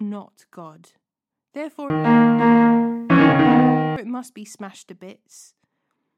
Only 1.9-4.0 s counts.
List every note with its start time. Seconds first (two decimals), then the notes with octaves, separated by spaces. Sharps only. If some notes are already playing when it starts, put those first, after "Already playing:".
Already playing: D#3
2.05 A#3
2.39 A#3
3.10 E3 C#4
3.19 D#3
3.29 C#3
3.39 D#3
3.45 B3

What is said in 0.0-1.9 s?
not God. Therefore